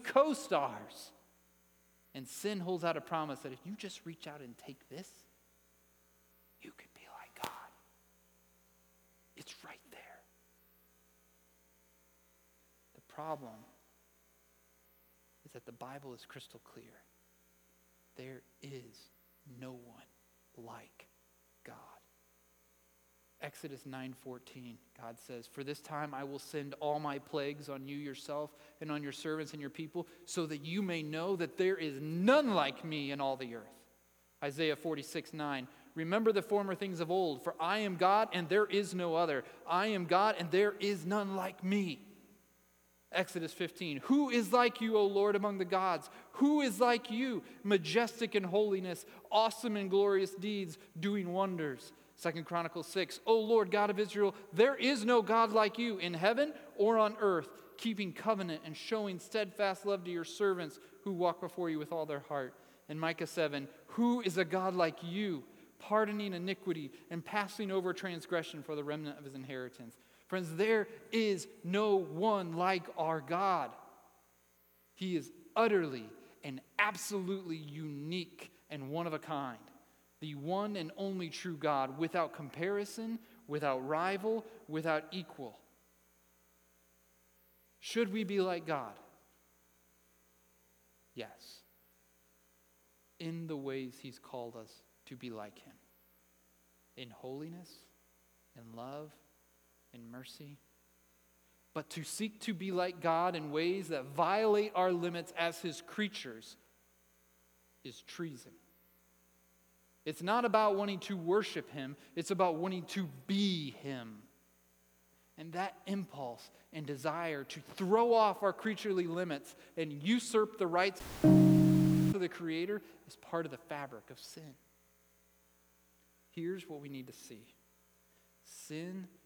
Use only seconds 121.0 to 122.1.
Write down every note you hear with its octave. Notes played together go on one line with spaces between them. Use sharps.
C#3 F#3 D#4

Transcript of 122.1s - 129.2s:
of the Creator is part of the fabric of sin. Here's what we need to see sin